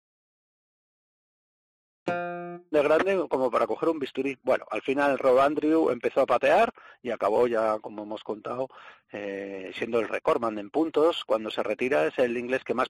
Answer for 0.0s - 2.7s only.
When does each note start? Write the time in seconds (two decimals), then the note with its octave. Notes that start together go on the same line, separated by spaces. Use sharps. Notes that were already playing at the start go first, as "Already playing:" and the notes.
2.08 F3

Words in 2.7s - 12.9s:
de grande, como para coger un bisturí. Bueno, al final Rob Andrew empezó a patear y acabó ya, como hemos contado, eh, siendo el recordman en puntos. Cuando se retira es el inglés que más